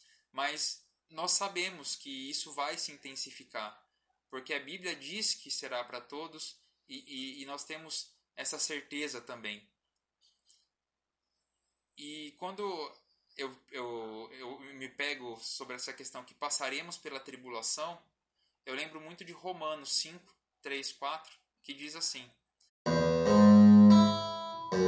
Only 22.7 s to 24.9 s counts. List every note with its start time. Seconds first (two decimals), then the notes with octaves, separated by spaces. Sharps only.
22.86 E2
23.26 G#2
23.90 E4
24.72 F#2